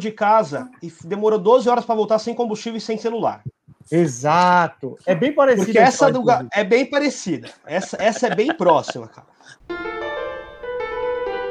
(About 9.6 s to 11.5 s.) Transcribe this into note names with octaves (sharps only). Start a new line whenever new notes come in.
F4
A4
D5
C5
B4
A4
B4
B4
B4
G4
B4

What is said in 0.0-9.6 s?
de casa e demorou 12 horas para voltar sem combustível e sem celular. Exato. É bem parecido. Porque essa do, é bem parecida. Essa, essa é bem próxima, cara.